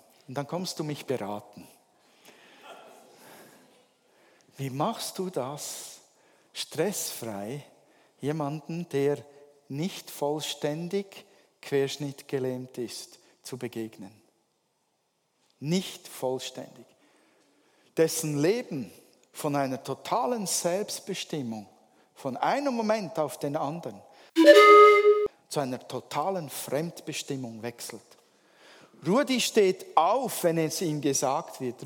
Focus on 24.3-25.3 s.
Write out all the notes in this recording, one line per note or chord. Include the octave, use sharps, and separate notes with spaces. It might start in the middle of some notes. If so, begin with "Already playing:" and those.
E4
D5
G#4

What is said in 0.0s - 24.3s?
und dann kommst du mich beraten. Wie machst du das stressfrei, jemanden, der nicht vollständig querschnittgelähmt ist, zu begegnen? Nicht vollständig. Dessen Leben von einer totalen Selbstbestimmung, von einem Moment auf den anderen,